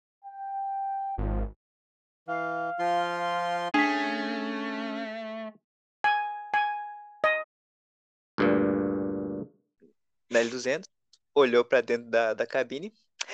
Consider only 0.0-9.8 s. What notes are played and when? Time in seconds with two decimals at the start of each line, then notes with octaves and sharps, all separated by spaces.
0.25 G5
1.18 G#1 C#2 D#3 F3
2.28 E3 F5
2.79 F3 F4 C6
3.74 A3 C#4 D4 G#4 B6
6.04 G#5
6.54 G#5
7.24 D#5
8.38 D2 G2 A#2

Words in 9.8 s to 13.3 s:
na L200, olhou pra dentro da, da cabine,